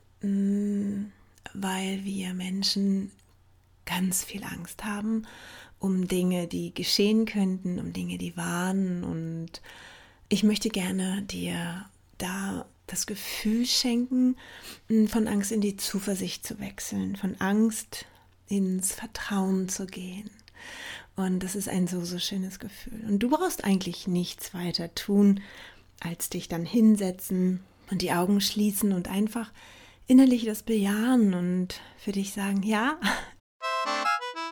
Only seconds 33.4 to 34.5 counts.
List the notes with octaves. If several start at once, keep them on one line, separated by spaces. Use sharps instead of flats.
C5 E5
A3 C4 D4
F5 G#5 E6
B4
E4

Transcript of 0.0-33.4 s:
mm, weil wir Menschen ganz viel Angst haben um Dinge, die geschehen könnten, um Dinge, die waren. Und ich möchte gerne dir da das Gefühl schenken, von Angst in die Zuversicht zu wechseln, von Angst ins Vertrauen zu gehen. Und das ist ein so, so schönes Gefühl. Und du brauchst eigentlich nichts weiter tun, als dich dann hinsetzen und die Augen schließen und einfach innerlich das bejahen und für dich sagen, ja,